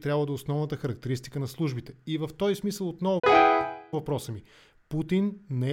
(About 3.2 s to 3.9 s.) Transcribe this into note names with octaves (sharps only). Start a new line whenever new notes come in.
E4 G#4 B4 F#5 G5